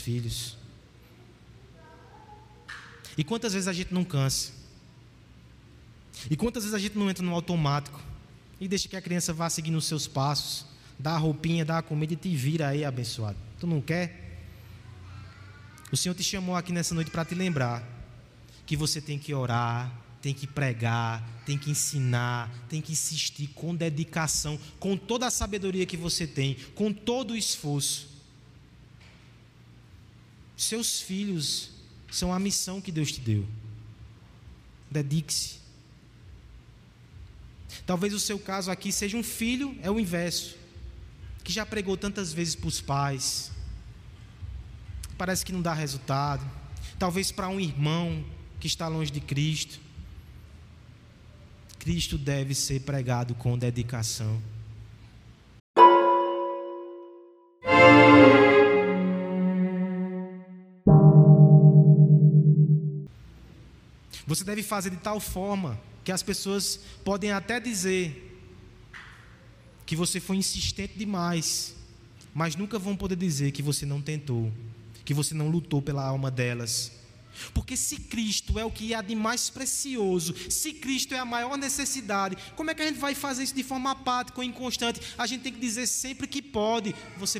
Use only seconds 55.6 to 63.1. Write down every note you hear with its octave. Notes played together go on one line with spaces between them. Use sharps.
F4 B4 C#5 B5
A#2 D4 A4 C5 F5
C#4 G#4
F#3
D3 D#3 G3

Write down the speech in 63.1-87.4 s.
Você deve fazer de tal forma que as pessoas podem até dizer que você foi insistente demais, mas nunca vão poder dizer que você não tentou que você não lutou pela alma delas. Porque se Cristo é o que há de mais precioso, se Cristo é a maior necessidade, como é que a gente vai fazer isso de forma apática ou inconstante? A gente tem que dizer sempre que pode: você